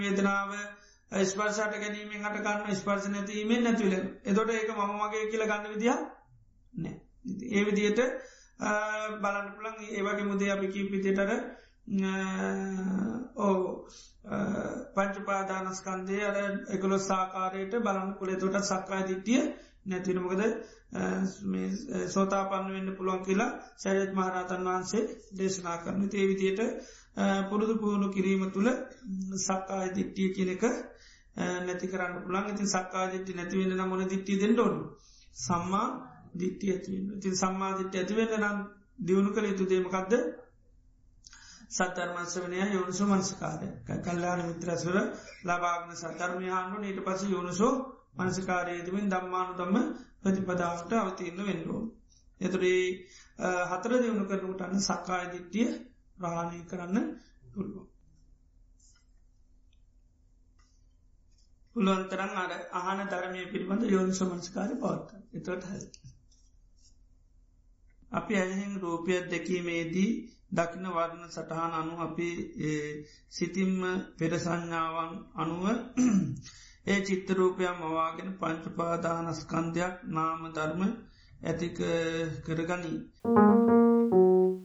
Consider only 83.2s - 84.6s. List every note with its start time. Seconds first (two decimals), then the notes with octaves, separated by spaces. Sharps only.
83.25 A#3
83.36 G#3
83.48 A#3
83.68 A#3
84.12 F#3